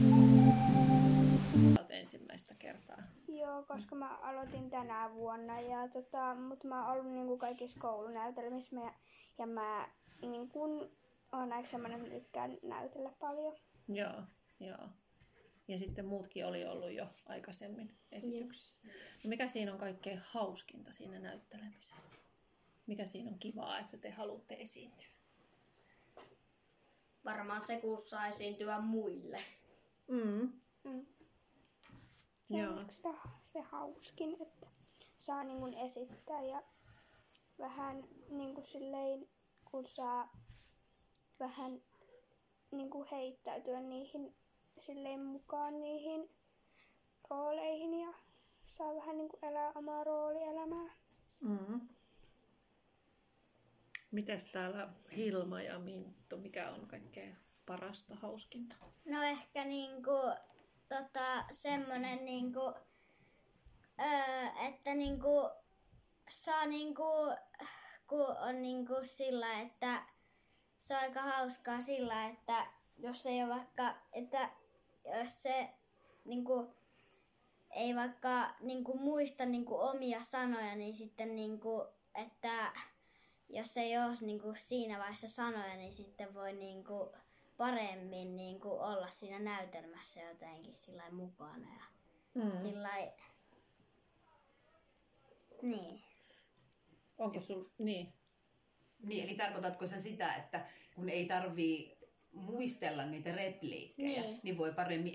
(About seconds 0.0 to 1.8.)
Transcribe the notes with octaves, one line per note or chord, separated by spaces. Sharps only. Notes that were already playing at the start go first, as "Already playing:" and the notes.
Already playing: C3 A3 C4
A5
G5
D3 G3 C4
A2 A3 D4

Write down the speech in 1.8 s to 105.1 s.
olet ensimmäistä kertaa. Joo, koska mä aloitin tänä vuonna, ja tota, mutta mä oon ollut niin kuin kaikissa koulunäytelmissä ja, ja mä niin kuin, on aika semmoinen, että tykkään näytellä paljon. Joo, joo. Ja sitten muutkin oli ollut jo aikaisemmin esityksissä. No mikä siinä on kaikkein hauskinta siinä näyttelemisessä? Mikä siinä on kivaa, että te haluatte esiintyä? Varmaan se, kun saa esiintyä muille. Mm. Mm. Se Joo. on se, se hauskin, että saa niin kuin esittää ja vähän niin kuin silleen, kun saa vähän niin kuin heittäytyä niihin silleen mukaan niihin rooleihin ja saa vähän niin kuin elää omaa roolielämää. Mm. Mites täällä Hilma ja Minttu, mikä on kaikkein parasta hauskinta? No ehkä niinku, tota, semmonen niinku, öö, että niinku, saa niinku, kun on niinku sillä, että se on aika hauskaa sillä, että jos ei ole vaikka, että jos se niinku, ei vaikka niinku, muista niinku, omia sanoja, niin sitten niinku, että jos ei ole niinku, siinä vaiheessa sanoja, niin sitten voi niinku, paremmin niinku, olla siinä näytelmässä jotenkin sillä mukana. Ja Mm. sillä niin. Onko sul... Niin. Niin, eli tarkoitatko sä sitä, että kun ei tarvii muistella niitä repliikkejä, niin, Niin. voi paremmin